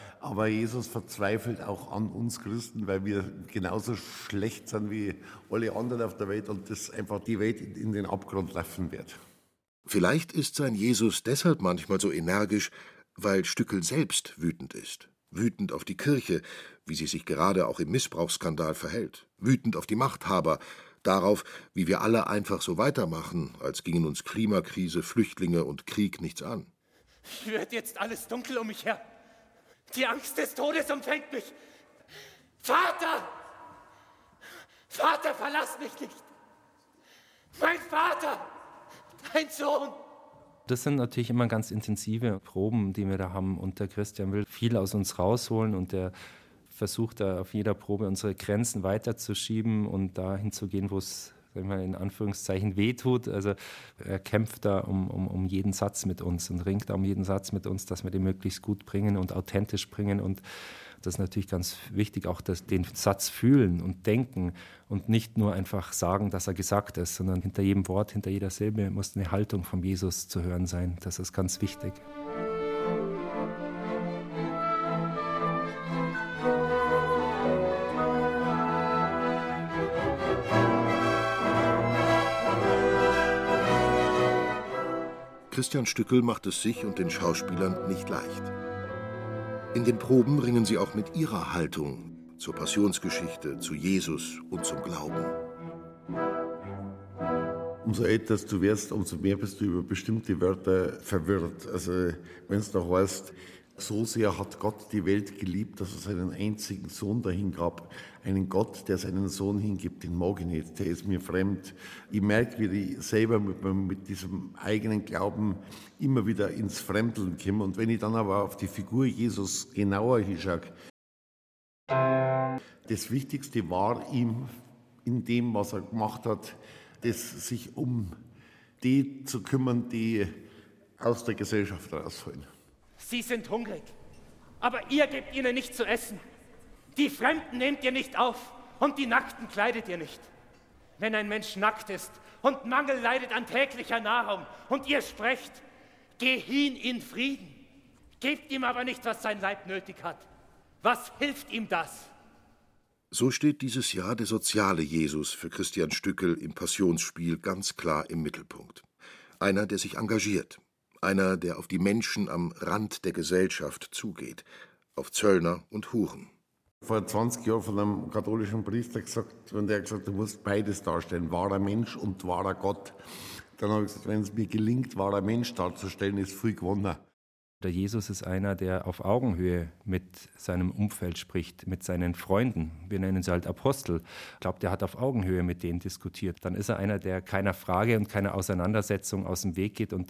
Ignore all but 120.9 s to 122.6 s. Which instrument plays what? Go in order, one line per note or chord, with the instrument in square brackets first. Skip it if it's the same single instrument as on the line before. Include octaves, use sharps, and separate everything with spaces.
[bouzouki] C3 E3 C4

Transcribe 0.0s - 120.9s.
aber Jesus verzweifelt auch an uns Christen, weil wir genauso schlecht sind wie alle anderen auf der Welt und das einfach die Welt in den Abgrund laufen wird. Vielleicht ist sein Jesus deshalb manchmal so energisch, weil Stückel selbst wütend ist wütend auf die Kirche, wie sie sich gerade auch im Missbrauchsskandal verhält, wütend auf die Machthaber, darauf, wie wir alle einfach so weitermachen, als gingen uns Klimakrise, Flüchtlinge und Krieg nichts an. Wird jetzt alles dunkel um mich her. Die Angst des Todes umfängt mich. Vater! Vater, verlass mich nicht! Mein Vater! Dein Sohn! Das sind natürlich immer ganz intensive Proben, die wir da haben. Und der Christian will viel aus uns rausholen und der versucht da auf jeder Probe unsere Grenzen weiterzuschieben und dahin zu gehen, wo es in Anführungszeichen wehtut. Also er kämpft da um, um, um jeden Satz mit uns und ringt da um jeden Satz mit uns, dass wir den möglichst gut bringen und authentisch bringen und das ist natürlich ganz wichtig, auch das, den Satz fühlen und denken und nicht nur einfach sagen, dass er gesagt ist, sondern hinter jedem Wort, hinter jeder Silbe muss eine Haltung von Jesus zu hören sein. Das ist ganz wichtig. Christian Stückel macht es sich und den Schauspielern nicht leicht. In den Proben ringen sie auch mit ihrer Haltung zur Passionsgeschichte, zu Jesus und zum Glauben. Umso älter du wirst, umso mehr bist du über bestimmte Wörter verwirrt. Also wenn es da heißt, so sehr hat Gott die Welt geliebt, dass er seinen einzigen Sohn dahin gab. Einen Gott, der seinen Sohn hingibt, den mag ich nicht, der ist mir fremd. Ich merke, wie ich selber mit, mit diesem eigenen Glauben immer wieder ins Fremdeln komme. Und wenn ich dann aber auf die Figur Jesus genauer hinschaue,